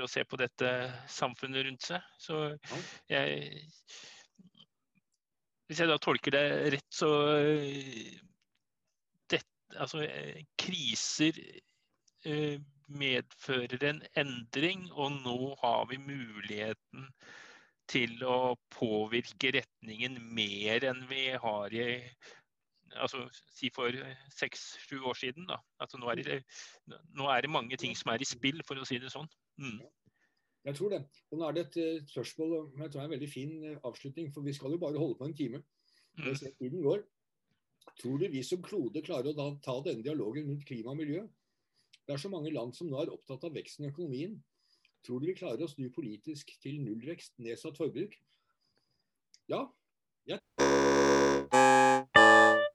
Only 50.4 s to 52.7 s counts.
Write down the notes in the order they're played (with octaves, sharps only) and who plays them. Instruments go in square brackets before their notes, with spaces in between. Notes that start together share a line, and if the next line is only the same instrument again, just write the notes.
[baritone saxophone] C#2 [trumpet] B4
[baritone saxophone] C3 [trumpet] G#5
[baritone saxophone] A2 [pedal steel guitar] D5 [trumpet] G#5